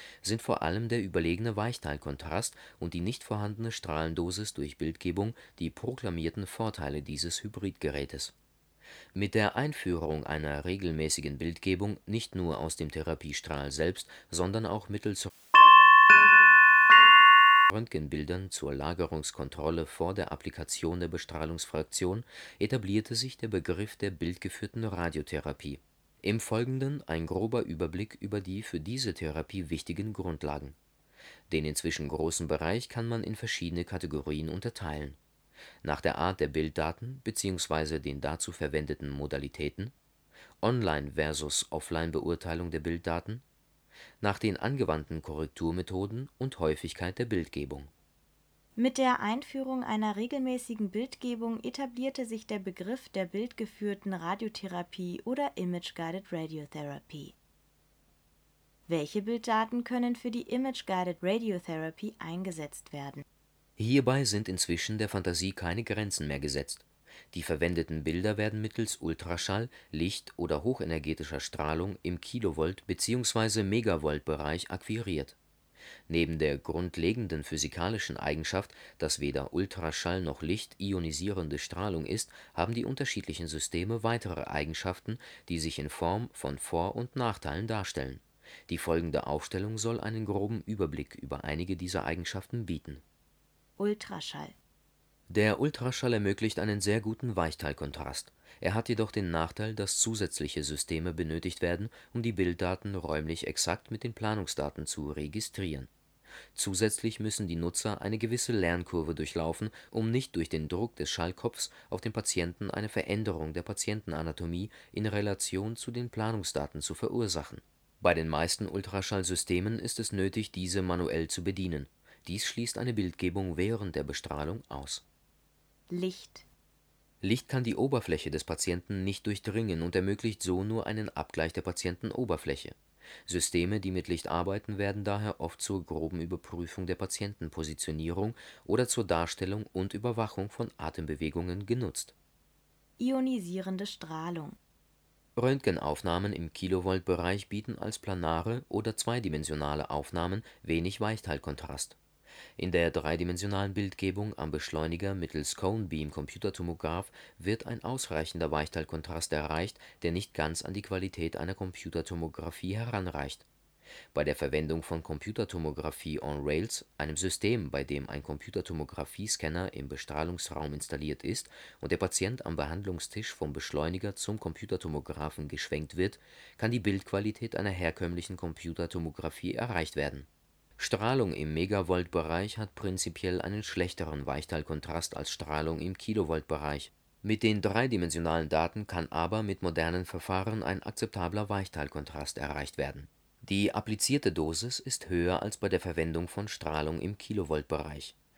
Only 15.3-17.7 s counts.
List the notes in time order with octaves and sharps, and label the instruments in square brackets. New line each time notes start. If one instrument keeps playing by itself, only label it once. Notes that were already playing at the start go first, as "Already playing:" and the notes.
[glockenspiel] C6 C#6 A6 E7 G7
F#6 A6 D#7 E7
C#6 F#6 A6 A#6 C7 F7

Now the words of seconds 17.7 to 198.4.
Röntgenbildern zur Lagerungskontrolle vor der Applikation der Bestrahlungsfraktion etablierte sich der Begriff der bildgeführten Radiotherapie. Im Folgenden ein grober Überblick über die für diese Therapie wichtigen Grundlagen. Den inzwischen großen Bereich kann man in verschiedene Kategorien unterteilen: nach der Art der Bilddaten bzw. den dazu verwendeten Modalitäten Online- versus Offline-Beurteilung der Bilddaten nach den angewandten Korrekturmethoden und Häufigkeit der Bildgebung. Mit der Einführung einer regelmäßigen Bildgebung etablierte sich der Begriff der bildgeführten Radiotherapie oder Image-Guided Radiotherapy. Welche Bilddaten können für die Image-Guided Radiotherapy eingesetzt werden? Hierbei sind inzwischen der Fantasie keine Grenzen mehr gesetzt die verwendeten Bilder werden mittels Ultraschall-, Licht- oder hochenergetischer Strahlung im Kilovolt- bzw. Megavolt-Bereich akquiriert. Neben der grundlegenden physikalischen Eigenschaft, dass weder Ultraschall noch Licht ionisierende Strahlung ist, haben die unterschiedlichen Systeme weitere Eigenschaften, die sich in Form von Vor und Nachteilen darstellen. Die folgende Aufstellung soll einen groben Überblick über einige dieser Eigenschaften bieten. Ultraschall der Ultraschall ermöglicht einen sehr guten Weichteilkontrast. Er hat jedoch den Nachteil, dass zusätzliche Systeme benötigt werden, um die Bilddaten räumlich exakt mit den Planungsdaten zu registrieren. Zusätzlich müssen die Nutzer eine gewisse Lernkurve durchlaufen, um nicht durch den Druck des Schallkopfs auf den Patienten eine Veränderung der Patientenanatomie in Relation zu den Planungsdaten zu verursachen. Bei den meisten Ultraschallsystemen ist es nötig, diese manuell zu bedienen. Dies schließt eine Bildgebung während der Bestrahlung aus Licht Licht kann die Oberfläche des Patienten nicht durchdringen und ermöglicht so nur einen Abgleich der Patientenoberfläche. Systeme, die mit Licht arbeiten, werden daher oft zur groben Überprüfung der Patientenpositionierung oder zur Darstellung und Überwachung von Atembewegungen genutzt. Ionisierende Strahlung Röntgenaufnahmen im Kilovolt-Bereich bieten als planare oder zweidimensionale Aufnahmen wenig Weichteilkontrast in der dreidimensionalen Bildgebung am Beschleuniger mittels Cone-Beam-Computertomograph wird ein ausreichender Weichteilkontrast erreicht, der nicht ganz an die Qualität einer Computertomographie heranreicht. Bei der Verwendung von Computertomographie on Rails, einem System, bei dem ein Computertomographiescanner im Bestrahlungsraum installiert ist und der Patient am Behandlungstisch vom Beschleuniger zum Computertomographen geschwenkt wird, kann die Bildqualität einer herkömmlichen Computertomographie erreicht werden Strahlung im Megavolt-Bereich hat prinzipiell einen schlechteren Weichteilkontrast als Strahlung im Kilovolt-Bereich. Mit den dreidimensionalen Daten kann aber mit modernen Verfahren ein akzeptabler Weichteilkontrast erreicht werden. Die applizierte Dosis ist höher als bei der Verwendung von Strahlung im Kilovolt-Bereich.